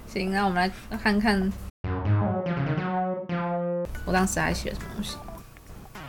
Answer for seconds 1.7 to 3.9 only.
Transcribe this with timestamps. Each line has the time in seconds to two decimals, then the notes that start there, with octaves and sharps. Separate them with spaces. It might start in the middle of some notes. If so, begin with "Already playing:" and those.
1.84 F#2
2.05 G#2
2.21 G#3
2.26 F#3
2.46 F3
2.57 C#3
2.66 D#3
2.77 F#3
3.29 F3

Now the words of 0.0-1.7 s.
行，那我们来看看